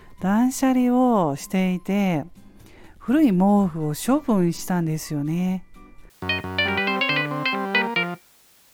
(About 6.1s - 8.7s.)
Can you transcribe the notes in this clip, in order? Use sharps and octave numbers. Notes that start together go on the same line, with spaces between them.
F#2
D#5
F#2
D5
G3 A#4
B4
C4 C5
C#5
D3 C5
B4
C4
C5
G3
A#3 B4
F3 A#4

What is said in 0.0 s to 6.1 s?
断捨離をしていて古い毛布を処分したんですよね。